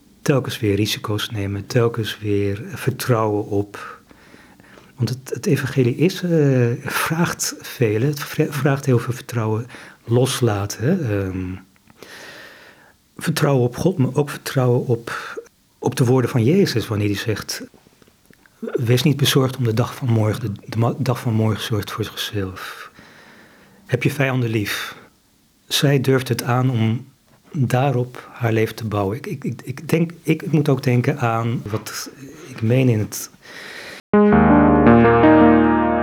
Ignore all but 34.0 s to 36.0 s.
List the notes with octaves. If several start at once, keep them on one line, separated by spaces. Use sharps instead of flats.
G#3
D#2
D4
D#2
A#2
A#3
D#4
A#3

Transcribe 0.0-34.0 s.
telkens weer risico's nemen, telkens weer vertrouwen op. Want het, het evangelie is, uh, vraagt veel, het vraagt heel veel vertrouwen loslaten. Um, vertrouwen op God, maar ook vertrouwen op, op de woorden van Jezus, wanneer hij zegt: Wees niet bezorgd om de dag van morgen, de, dag van morgen zorgt voor zichzelf. Heb je vijanden lief. Zij durft het aan om daarop haar leven te bouwen. Ik, ik, ik, denk, ik moet ook denken aan wat ik meen in het.